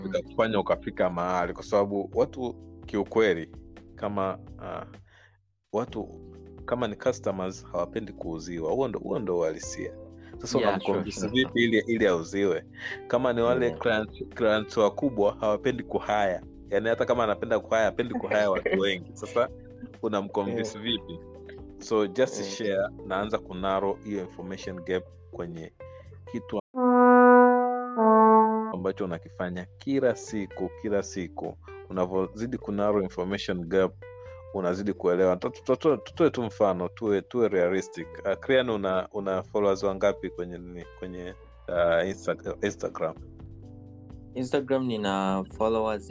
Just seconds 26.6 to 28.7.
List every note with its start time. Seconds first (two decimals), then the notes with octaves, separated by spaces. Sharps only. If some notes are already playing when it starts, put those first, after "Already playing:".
26.77 B3
27.98 A3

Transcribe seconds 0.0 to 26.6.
Mm. vikakufanya ukafika mahali. Kwa sababu watu kiukweli kama uh, watu kama ni customers hawapendi kuuziwa. Huo ndo huo ndo uhalisia. Sasa Yeah, unamconvince vipi ili ili auziwe? Kama ni wale Yeah. clients, clients wakubwa hawapendi kuhaya yani hata kama anapenda kuhaya apendi kuhaya watu wengi. Sasa unamconvince vipi? So just Mm. share naanza kunaro hiyo information gap kwenye kitu